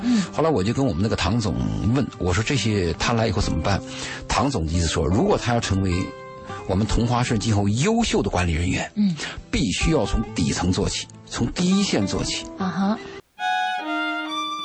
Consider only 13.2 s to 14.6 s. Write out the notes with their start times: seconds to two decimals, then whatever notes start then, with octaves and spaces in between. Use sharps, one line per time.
13.39 F#5 G#5
13.82 D#4 F5
14.28 D6